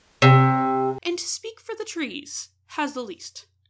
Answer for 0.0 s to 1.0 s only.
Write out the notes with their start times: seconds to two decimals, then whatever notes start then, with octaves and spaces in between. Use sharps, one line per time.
0.22 C3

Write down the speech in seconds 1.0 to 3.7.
And To Speak for the Trees has the least.